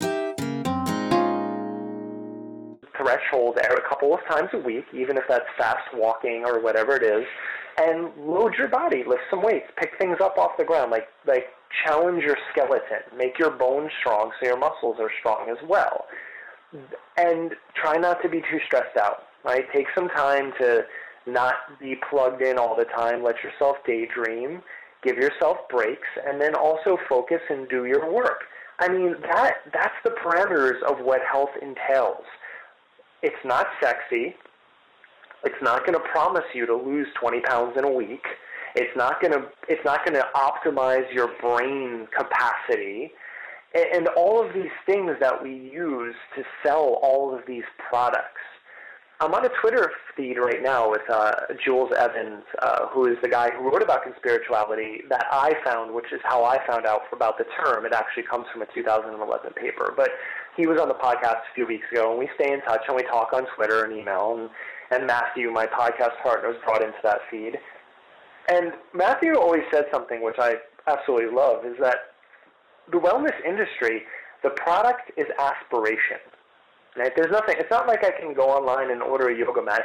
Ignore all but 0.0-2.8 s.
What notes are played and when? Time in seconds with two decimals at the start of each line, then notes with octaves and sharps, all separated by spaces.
0.01 D#4 G4 E5
0.38 C#3 A#3
0.65 F#2 C4
0.86 A#2 G#3 D#4
1.11 C#4 F4 G#4